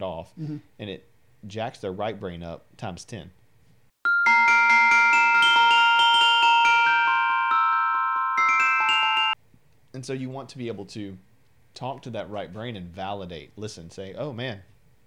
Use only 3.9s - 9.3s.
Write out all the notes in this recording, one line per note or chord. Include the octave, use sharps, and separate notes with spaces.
F6
A#5 C7
F6 D7
A#5 C7
F6 D7
A#5 E7
F6
G7
A#5
F7
F6
A#5 G7
G7
F6 F7
A#5 E7
F6 D7
G6
C6
C6
E6
G6
C6
C6
E6 C7
D7
G6 E7
A5
F7
A5
F7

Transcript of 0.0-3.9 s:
off, Mhm. and it jacks their right brain up times 10.